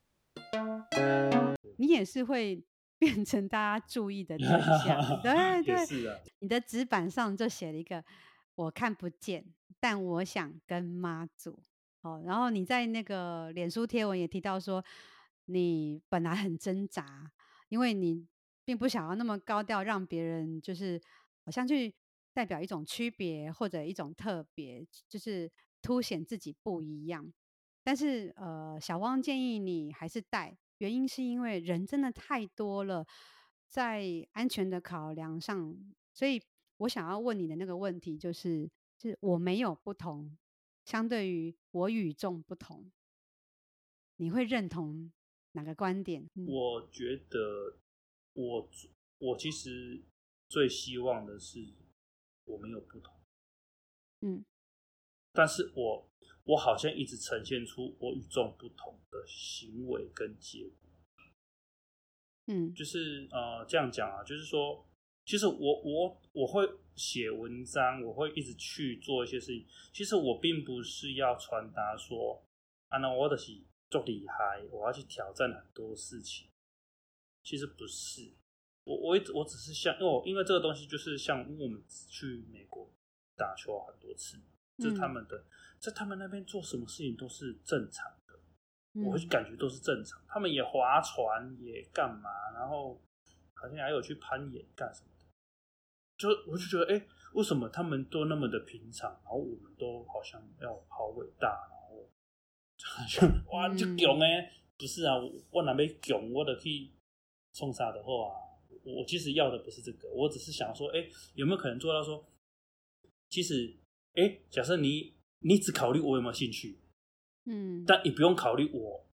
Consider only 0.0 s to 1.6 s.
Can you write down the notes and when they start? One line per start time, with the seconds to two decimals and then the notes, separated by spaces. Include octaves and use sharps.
0.36 F5
0.53 A3
0.92 C#3 D#4 E5 G#5
1.32 A#3 B3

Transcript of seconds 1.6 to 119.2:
你也是会变成大家注意的对象。对 对，你的纸板上就写了一个“我看不见，但我想跟妈祖”。哦，然后你在那个脸书贴文也提到说，你本来很挣扎，因为你并不想要那么高调，让别人就是好像去。代表一种区别或者一种特别，就是凸显自己不一样。但是，呃，小汪建议你还是带，原因是因为人真的太多了，在安全的考量上。所以我想要问你的那个问题就是：就是我没有不同，相对于我与众不同，你会认同哪个观点？我觉得我，我我其实最希望的是。我没有不同，嗯，但是我我好像一直呈现出我与众不同的行为跟结果，嗯，就是呃这样讲啊，就是说，其实我我我会写文章，我会一直去做一些事情。其实我并不是要传达说，啊，那我的是做厉害，我要去挑战很多事情。其实不是。我我我只是像，因为我因为这个东西就是像，我们去美国打球很多次，就是他们的在他们那边做什么事情都是正常的，我会感觉都是正常。他们也划船也干嘛，然后好像还有去攀岩干什么的，就我就觉得，哎，为什么他们都那么的平常，然后我们都好像要好伟大，然后好像哇就囧哎，不是啊，我哪边囧，我得去冲啥的话。我其实要的不是这个，我只是想说，哎，有没有可能做到说，其实，哎，假设你你只考虑我有没有兴趣，嗯，但你不用考虑我